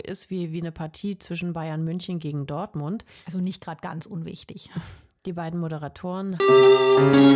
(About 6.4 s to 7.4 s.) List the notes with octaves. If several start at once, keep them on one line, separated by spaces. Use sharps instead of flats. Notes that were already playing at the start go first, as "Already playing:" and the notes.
Already playing: G4
C3
C#3
C#4